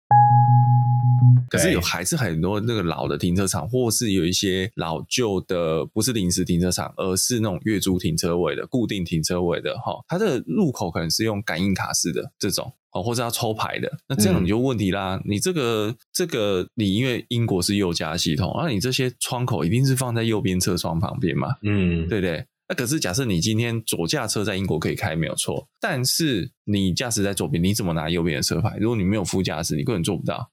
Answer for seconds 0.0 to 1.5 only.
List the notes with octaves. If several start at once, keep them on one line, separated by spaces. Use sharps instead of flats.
B2 G#5
B2
B2
B2
B2
B2
B2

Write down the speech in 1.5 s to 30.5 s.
可是有还是很多那个老的停车场，或是有一些老旧的，不是临时停车场，而是那种月租停车位的、固定停车位的哈。它的入口可能是用感应卡式的这种哦，或者要抽牌的。那这样你就问题啦，嗯、你这个这个你因为英国是右加系统，那、啊、你这些窗口一定是放在右边车窗旁边嘛？嗯，对不对？那可是假设你今天左驾车在英国可以开没有错，但是你驾驶在左边，你怎么拿右边的车牌？如果你没有副驾驶，你根本做不到。